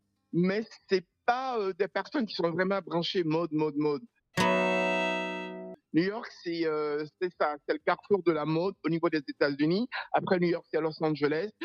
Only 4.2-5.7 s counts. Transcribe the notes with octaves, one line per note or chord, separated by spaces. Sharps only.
F#3 B3 D#4 E5